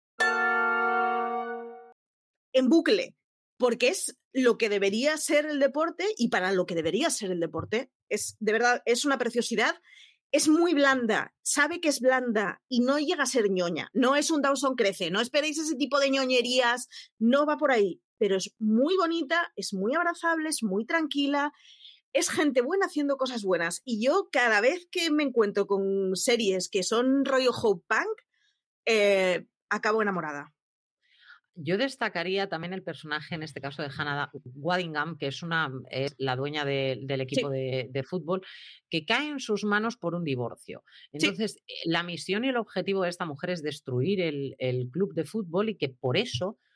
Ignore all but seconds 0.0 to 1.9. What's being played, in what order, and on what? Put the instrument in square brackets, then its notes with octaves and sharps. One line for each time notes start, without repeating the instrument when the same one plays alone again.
[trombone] A#3 [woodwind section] F#4 A4 F6 [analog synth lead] F#5 [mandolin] A5